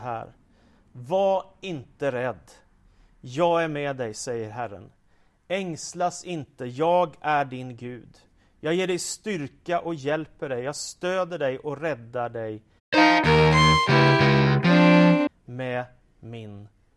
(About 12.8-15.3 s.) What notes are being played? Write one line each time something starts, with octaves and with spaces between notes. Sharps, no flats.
D#4 C5 F5
D#2 A#4
C6
C#3 A3 E4 G4
C#3 G#3
F3 C4 D4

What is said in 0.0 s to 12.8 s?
här. Var inte rädd. Jag är med dig, säger Herren. Ängslas inte, jag är din Gud. Jag ger dig styrka och hjälper dig. Jag stöder dig och räddar dig